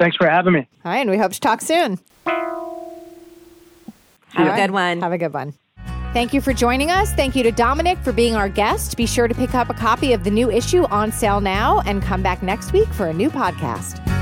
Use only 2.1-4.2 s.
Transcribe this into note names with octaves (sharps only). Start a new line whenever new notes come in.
E4 F4 D#5 E5 F#5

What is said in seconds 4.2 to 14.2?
Have All a good one. Have a good one. Thank you for joining us. Thank you to Dominic for being our guest. Be sure to pick up a copy of the new issue on sale now and come back next week for a new podcast.